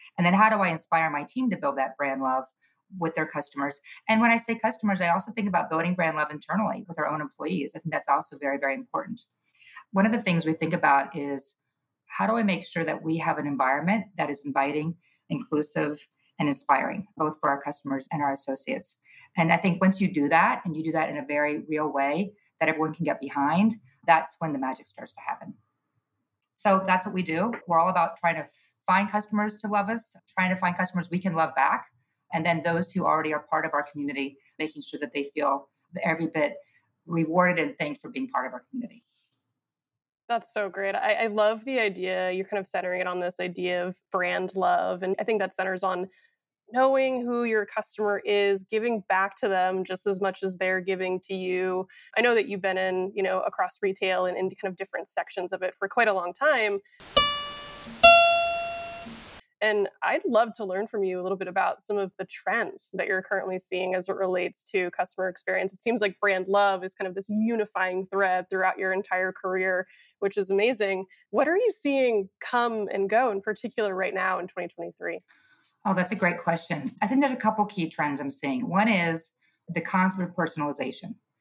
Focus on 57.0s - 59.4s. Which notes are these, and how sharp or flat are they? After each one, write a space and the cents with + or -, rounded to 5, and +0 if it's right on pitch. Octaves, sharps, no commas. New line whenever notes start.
D5 -20
F5 -40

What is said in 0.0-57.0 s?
And then how do I inspire my team to build that brand love with their customers. And when I say customers, I also think about building brand love internally with our own employees. I think that's also very, very important. One of the things we think about is how do I make sure that we have an environment that is inviting, inclusive, and inspiring, both for our customers and our associates. And I think once you do that, and you do that in a very real way that everyone can get behind, that's when the magic starts to happen. So that's what we do. We're all about trying to find customers to love us, trying to find customers we can love back, and then those who already are part of our community, making sure that they feel every bit rewarded and thanked for being part of our community. That's so great. I, I, love the idea. You're kind of centering it on this idea of brand love. And I think that centers on knowing who your customer is, giving back to them just as much as they're giving to you. I know that you've been in, you know, across retail and in kind of different sections of it for quite a long time.